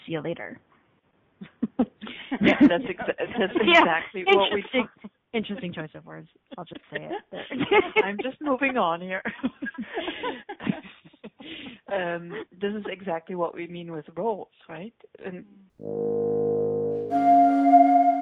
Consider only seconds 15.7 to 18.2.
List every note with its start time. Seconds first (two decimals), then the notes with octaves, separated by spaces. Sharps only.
15.81 G#1
17.12 C#4 F5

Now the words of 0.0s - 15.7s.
See you later. yeah, that's, exa- that's exactly yeah. what we. Interesting, interesting choice of words. I'll just say it. I'm just moving on here. um, this is exactly what we mean with roles, right? And